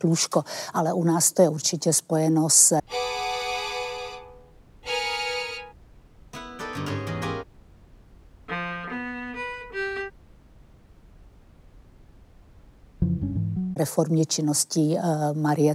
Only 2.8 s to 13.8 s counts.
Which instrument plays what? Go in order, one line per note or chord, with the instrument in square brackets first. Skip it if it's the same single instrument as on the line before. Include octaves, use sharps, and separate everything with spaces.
[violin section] G#4 B4 F#5 A5 D6 D#6
A#4 B4 G#5 D#6 F6 C#7
[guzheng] B3 E4 F#5
D#4 A4 B4 D5 G5
G2 D3 C#5
G#2 B3 C#4 G#4 C#5
E2 G#4 D#5
C#4 F4 G4 A#4 F#5 G#5
[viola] F3
B3
B4
G4
[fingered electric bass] F2 C#3 E3 F3
F#1 G2 C#4
G#2 E3
F#3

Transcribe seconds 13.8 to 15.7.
reformní činností e, Marie